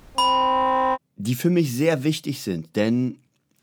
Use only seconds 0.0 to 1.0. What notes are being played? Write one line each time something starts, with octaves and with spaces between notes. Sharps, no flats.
C4 B5